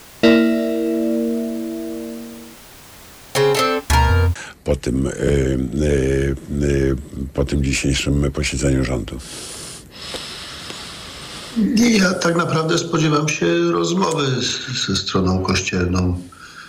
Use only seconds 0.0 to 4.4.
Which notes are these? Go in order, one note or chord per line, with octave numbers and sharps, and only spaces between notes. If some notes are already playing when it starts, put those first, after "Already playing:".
A#3 E4 A#4 D5 E5
C#3 C4
C4 D4 A4
D2 B2 A#4
F2